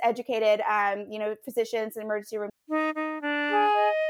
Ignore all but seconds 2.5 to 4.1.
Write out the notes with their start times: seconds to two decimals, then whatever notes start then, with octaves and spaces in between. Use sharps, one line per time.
2.69 D#4
2.96 D#4
3.21 D4
3.49 G#4
3.75 D#5